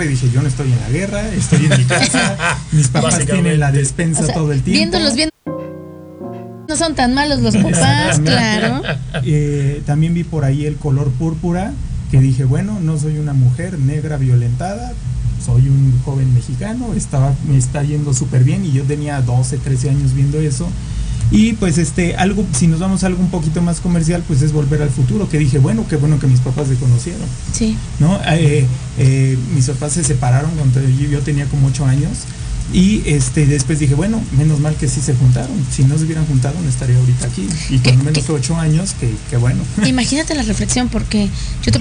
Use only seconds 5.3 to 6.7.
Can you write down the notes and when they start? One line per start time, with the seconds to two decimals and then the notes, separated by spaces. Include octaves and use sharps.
5.47 F#2 D#3 F#3 C5
6.21 A#2 F#3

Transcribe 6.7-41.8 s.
no son tan malos los papás, claro. Eh, también vi por ahí El color púrpura, que dije, bueno, no soy una mujer negra violentada, soy un joven mexicano, estaba, me está yendo súper bien y yo tenía 12, 13 años viendo eso y pues este, algo, si nos vamos a algo un poquito más comercial, pues es volver al futuro, que dije, bueno, qué bueno que mis papás se conocieron. Sí. ¿No? Eh, eh, mis papás se separaron cuando yo, tenía como ocho años. Y este, después dije, bueno, menos mal que sí se juntaron. Si no se hubieran juntado, no estaría ahorita aquí. Y cuando menos fue ocho años, que, que bueno. Imagínate la reflexión, porque yo te